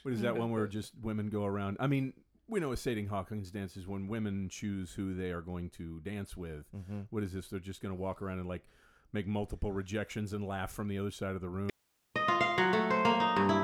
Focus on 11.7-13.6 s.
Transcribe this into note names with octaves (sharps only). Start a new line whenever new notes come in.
D#5
F4
F5
F#3
A3
C5
A#3
D#4
G2
E4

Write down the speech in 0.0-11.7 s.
What is that one where just women go around? I mean, we know a Sadie Hawkins dance is when women choose who they are going to dance with. What is this? They're just going to walk around and like make multiple rejections and laugh from the other side of the room.